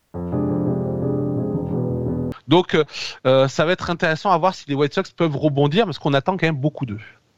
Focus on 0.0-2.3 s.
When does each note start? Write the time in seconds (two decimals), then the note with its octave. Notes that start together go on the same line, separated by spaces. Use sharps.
0.14 F2
0.32 C3 G#3 D4 G#4
0.49 F2
0.67 C3 G#3 D4 G#4
0.84 F2
1.01 C3 G#3 D4 G#4
1.18 F2
1.37 C3 G#3 D4 G#4
1.54 E1
1.71 E2 B2 B3
1.89 E1
2.06 E2 B2 B3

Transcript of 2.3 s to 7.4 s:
Donc ça va être intéressant à voir si les White Sox peuvent rebondir parce qu'on attend quand même beaucoup d'eux.